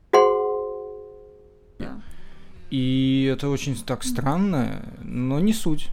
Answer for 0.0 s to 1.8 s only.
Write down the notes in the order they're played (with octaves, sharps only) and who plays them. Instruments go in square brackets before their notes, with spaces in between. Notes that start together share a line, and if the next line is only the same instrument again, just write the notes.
[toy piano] F#4 G#4 C5 F#5 C6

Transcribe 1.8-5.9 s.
да. И это очень так странно, но не суть.